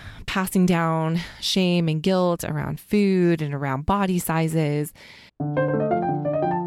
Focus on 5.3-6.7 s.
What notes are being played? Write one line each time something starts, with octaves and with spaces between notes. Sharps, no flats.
D3
D3 C5
C5
A3
D#5
F3 F5
G5
D3
D3 D5
D#5
F3 G5
A5